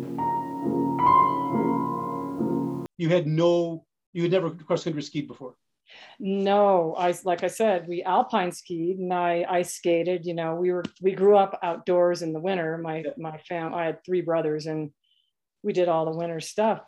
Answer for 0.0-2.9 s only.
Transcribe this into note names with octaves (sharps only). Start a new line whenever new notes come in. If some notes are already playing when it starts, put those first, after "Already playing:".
Already playing: C#3 F3 A#3
A#5
C#3 F3 A#3
B5
C6
C#3 F3 A#3
C#3 F3 A#3